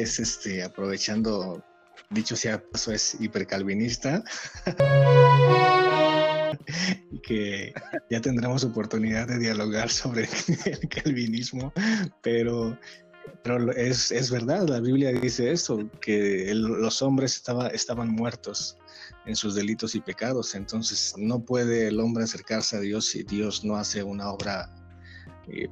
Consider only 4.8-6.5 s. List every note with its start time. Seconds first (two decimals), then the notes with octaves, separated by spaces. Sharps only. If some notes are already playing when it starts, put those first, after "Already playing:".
Already playing: C#3 C#5
5.05 B4
5.49 D#3 F#4
5.91 D#4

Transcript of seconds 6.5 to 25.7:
y que ya tendremos oportunidad de dialogar sobre el calvinismo, pero, pero es, es verdad, la Biblia dice eso, que los hombres estaba, estaban muertos en sus delitos y pecados, entonces no puede el hombre acercarse a Dios si Dios no hace una obra eh,